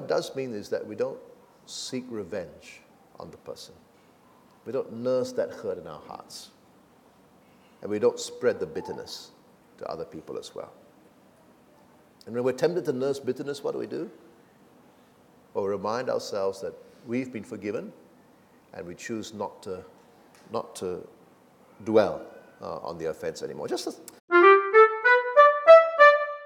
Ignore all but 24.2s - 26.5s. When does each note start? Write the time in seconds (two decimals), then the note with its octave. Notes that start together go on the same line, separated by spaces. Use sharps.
24.32 F4
24.42 G4
24.74 A4
25.05 B4
25.36 D5
25.68 E5
25.99 D5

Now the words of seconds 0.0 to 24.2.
it does mean is that we don't seek revenge on the person. We don't nurse that hurt in our hearts. And we don't spread the bitterness to other people as well. And when we're tempted to nurse bitterness, what do we do? Well, we remind ourselves that we've been forgiven and we choose not to, not to dwell uh, on the offense anymore. Just,